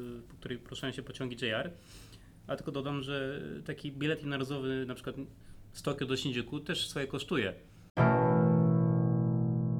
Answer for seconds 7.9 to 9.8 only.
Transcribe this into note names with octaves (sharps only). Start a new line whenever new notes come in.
A1 B2 A3 A#4